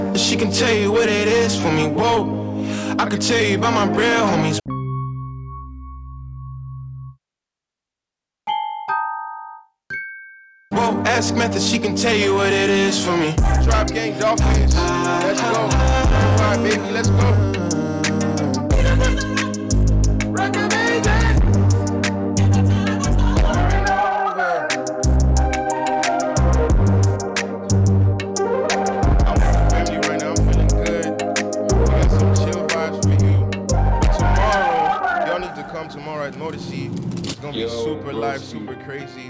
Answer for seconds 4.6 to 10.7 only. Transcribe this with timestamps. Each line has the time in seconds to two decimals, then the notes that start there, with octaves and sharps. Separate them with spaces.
4.66 C2 C3 C#6
8.47 G#5 A5 C7 F#7 G7
8.88 G5 A5 A#5 D#6 G6
9.90 G6 C#7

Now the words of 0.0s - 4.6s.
she can tell you what it is for me, whoa I can tell you about my real homies.